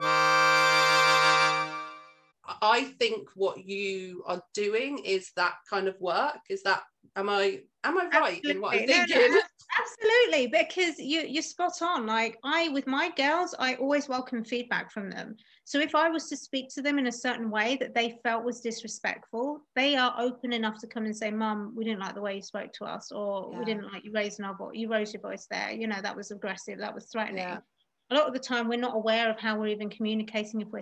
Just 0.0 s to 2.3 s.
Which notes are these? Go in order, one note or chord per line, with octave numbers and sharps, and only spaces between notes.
D#3 C5 D6